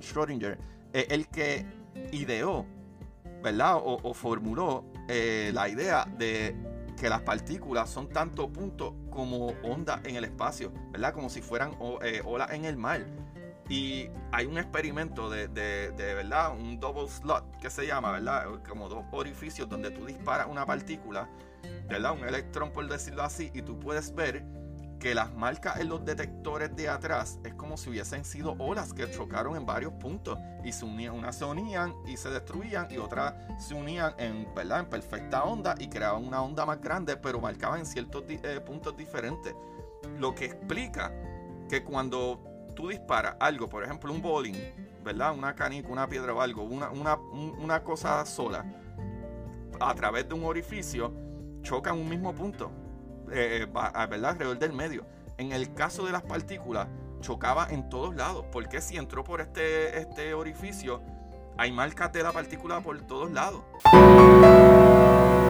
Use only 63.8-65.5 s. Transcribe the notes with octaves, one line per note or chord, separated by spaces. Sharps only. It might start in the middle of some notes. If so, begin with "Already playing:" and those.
A5
C#2 B2 F#3 B5
C#6
E5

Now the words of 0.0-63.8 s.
Schrödinger es el que ideó, ¿verdad? O, o formuló la idea de que las partículas son tanto puntos como ondas en el espacio, ¿verdad? Como si fueran eh, olas en el mar. Y hay un experimento de, de, de, ¿verdad? Un double slot que se llama, ¿verdad? Como dos orificios donde tú disparas una partícula, ¿verdad? Un electrón, por decirlo así, y tú puedes ver que las marcas en los detectores de atrás es como si hubiesen sido olas que chocaron en varios puntos y se unían, unas se unían y se destruían y otras se unían en, ¿verdad? en perfecta onda y creaban una onda más grande, pero marcaban en ciertos eh, puntos diferentes. Lo que explica que cuando tú disparas algo, por ejemplo un bowling, ¿verdad? Una canica, una piedra o algo, una, una, una cosa sola, a través de un orificio, choca en un mismo punto eh, ¿verdad? alrededor del medio. En el caso de las partículas, chocaba en todos lados. Porque si entró por este, este orificio, hay marcas de la partícula por todos lados.